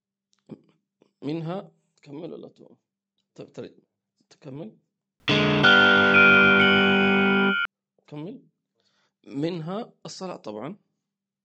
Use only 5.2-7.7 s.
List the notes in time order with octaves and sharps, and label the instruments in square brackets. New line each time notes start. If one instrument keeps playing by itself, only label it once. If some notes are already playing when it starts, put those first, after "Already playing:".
[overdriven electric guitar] D3 G#3
[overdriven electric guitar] G3 B3 [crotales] F6 F#6 G7
[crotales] F6 D7 D#7
C#7 F#7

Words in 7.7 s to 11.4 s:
كمل منها الصلاة طبعا